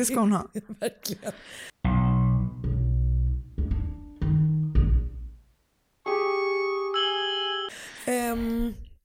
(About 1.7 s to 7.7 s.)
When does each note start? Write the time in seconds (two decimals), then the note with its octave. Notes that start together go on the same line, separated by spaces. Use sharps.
1.84 B1
2.64 B1
3.58 D2
3.71 D4
4.22 D#3
4.75 A#1
6.06 G4 G#4 C#6
6.94 G#5 E6 F#7 G7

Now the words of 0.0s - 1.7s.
Det ska hon ha. Verkligen.